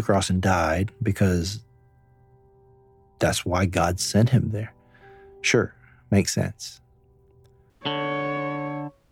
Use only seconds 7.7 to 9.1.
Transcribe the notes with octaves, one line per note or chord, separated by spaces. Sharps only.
D3 C#5